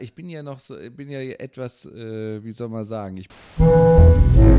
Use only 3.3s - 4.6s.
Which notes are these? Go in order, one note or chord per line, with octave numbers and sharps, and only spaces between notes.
A#2 D3 E3
A#1 E2
D#1 B1
G#1 A2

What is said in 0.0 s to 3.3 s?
Ich bin ja noch so, ich bin ja etwas, äh, wie soll man sagen, ich